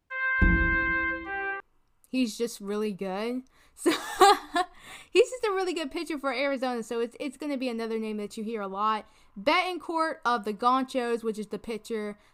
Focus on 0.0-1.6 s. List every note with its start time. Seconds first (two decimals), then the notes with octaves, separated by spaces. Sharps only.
0.10 C5
0.42 E4
1.25 G4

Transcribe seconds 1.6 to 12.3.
he's just really good. So he's just a really good pitcher for Arizona. So it's it's going to be another name that you hear a lot. Betancourt of the Gauchos, which is the pitcher.